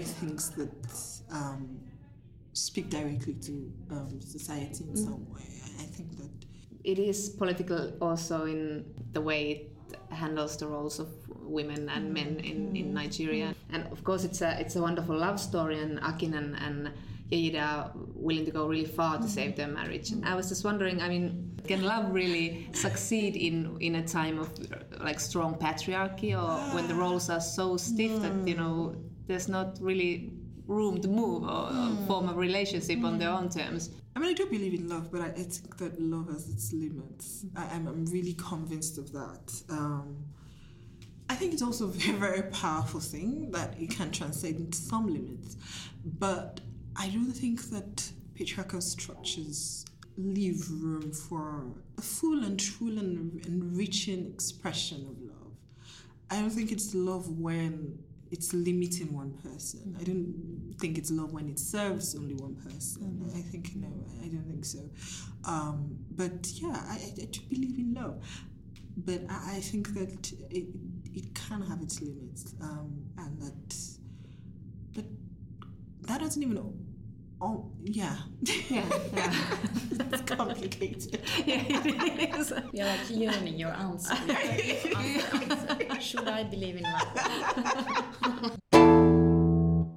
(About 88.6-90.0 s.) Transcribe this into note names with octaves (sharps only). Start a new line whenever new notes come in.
E2 E4 A4 F5 A5